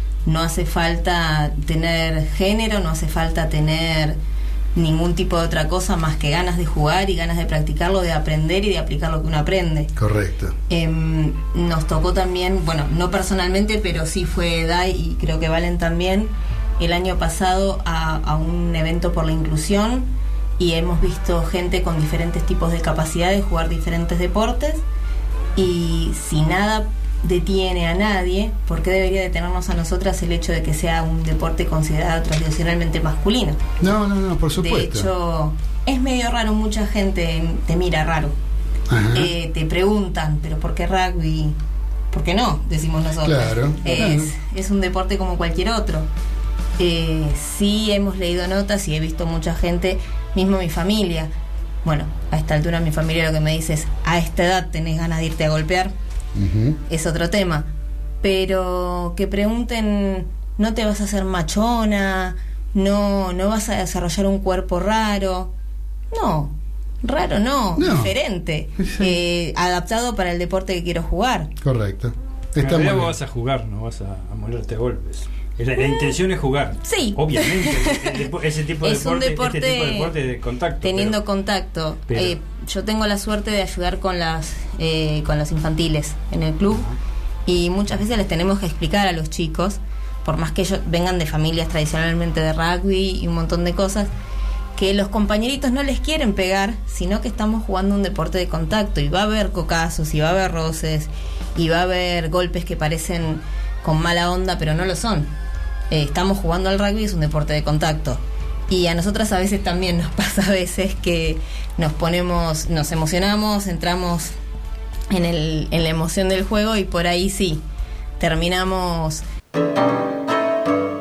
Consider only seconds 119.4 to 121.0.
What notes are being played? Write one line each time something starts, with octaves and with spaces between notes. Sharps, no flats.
E2 D3 E5
B2 G3 C#4 D#4 C6
C#4
D#4 E4 A4 C5 C#5 D#5
G2 C#5